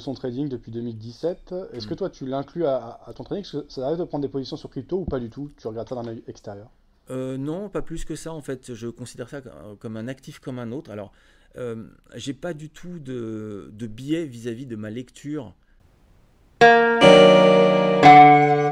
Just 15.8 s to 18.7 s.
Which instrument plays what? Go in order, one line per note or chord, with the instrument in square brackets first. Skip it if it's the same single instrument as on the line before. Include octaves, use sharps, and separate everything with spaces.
[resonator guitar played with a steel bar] A#3
[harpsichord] D#3 F#3 D4
[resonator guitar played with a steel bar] D3 F#5